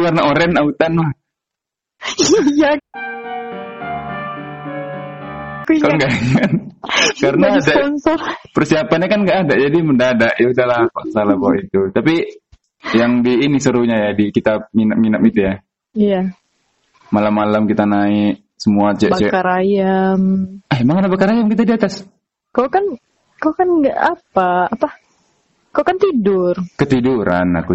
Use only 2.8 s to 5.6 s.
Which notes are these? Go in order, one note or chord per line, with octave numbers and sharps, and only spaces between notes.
A#3 G5
A#3 F#5
G3
D2 F5
G3 D5
D3
D3 C#5
G3
D2 D5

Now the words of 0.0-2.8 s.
warna oranye autan mah. Iya,